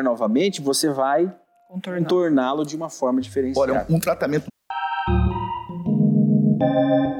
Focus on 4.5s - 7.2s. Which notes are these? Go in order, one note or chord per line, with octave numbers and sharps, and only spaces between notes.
G5 A#5 E6 G6
D2 A2 F#3 F4 D#6
A#5 B5
F3
D3 E3 G#3 A#3
C#3 C#4 C5 D#5 G5 A6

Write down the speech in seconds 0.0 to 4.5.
novamente, você vai. Contorná-lo de uma forma diferenciada. Olha, um tratamento